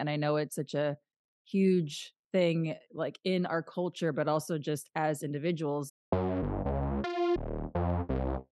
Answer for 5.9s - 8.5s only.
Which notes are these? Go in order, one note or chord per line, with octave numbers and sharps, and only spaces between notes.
F#2
G1
C#2
F4
D#1
F2
C2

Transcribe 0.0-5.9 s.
And I know it's such a huge thing, like in our culture, but also just as individuals.